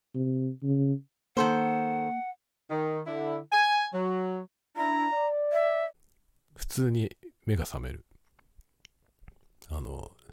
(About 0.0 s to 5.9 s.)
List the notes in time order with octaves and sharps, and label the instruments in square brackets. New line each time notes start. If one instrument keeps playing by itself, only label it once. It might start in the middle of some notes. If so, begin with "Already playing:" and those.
[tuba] C3
C#3
[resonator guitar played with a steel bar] D#3 A4 C5 [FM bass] A#3 [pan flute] F#5
[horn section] D#3
D3 E4
G#5
F#3
[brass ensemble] D4 E4 [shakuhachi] A#5
[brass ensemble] D5
[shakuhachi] E5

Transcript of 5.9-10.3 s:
普通に目が覚める。あの、